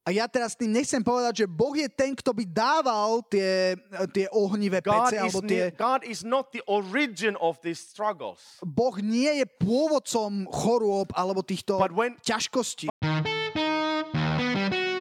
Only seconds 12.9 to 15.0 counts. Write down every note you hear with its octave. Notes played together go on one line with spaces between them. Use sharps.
D#3
A4
D#4
D#2
B3
G3
F#4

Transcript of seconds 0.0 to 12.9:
A ja teraz tým nechcem povedať, že Boh je ten, kto by dával tie, tie ohnivé God pece, is, alebo tie... God is not the origin of these struggles. Boh nie je pôvodcom chorôb alebo týchto But when- ťažkostí.